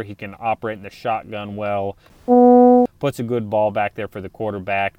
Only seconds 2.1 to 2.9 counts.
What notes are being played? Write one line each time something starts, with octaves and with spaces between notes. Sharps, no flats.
B3